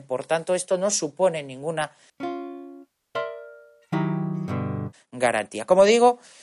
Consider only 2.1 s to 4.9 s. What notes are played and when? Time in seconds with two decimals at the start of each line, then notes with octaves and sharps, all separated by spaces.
2.20 C#4 F4
3.15 A#4 D5 E5 C6
3.92 D#3 F#3 D#4 E4 G4
4.48 G2 B2 D3